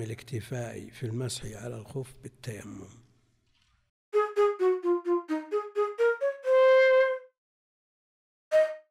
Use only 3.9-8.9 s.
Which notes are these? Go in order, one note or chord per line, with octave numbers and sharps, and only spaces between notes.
G#4
G#4
F#4
F4
F4
D#4
G#4
G#4
A#4
C#5
C5
D#5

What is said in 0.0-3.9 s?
الاكتفاء في المسح على الخف بالتيمم.